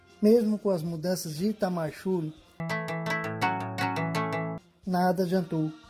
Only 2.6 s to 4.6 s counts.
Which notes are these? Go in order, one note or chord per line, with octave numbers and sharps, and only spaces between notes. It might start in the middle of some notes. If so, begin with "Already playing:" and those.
Already playing: E3
A3 E4
E3
A3 E4
A2
F#3 C#4 F#4
A2
F#3 C#4 F#4
E3
A3 C#4
E3